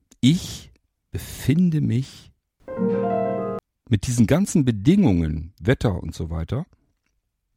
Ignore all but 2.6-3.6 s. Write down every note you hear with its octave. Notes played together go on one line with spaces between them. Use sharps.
C5
A#2 G3 A#3 A#4
C5
F5
E5
C5
G#4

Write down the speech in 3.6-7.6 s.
mit diesen ganzen Bedingungen, Wetter und so weiter,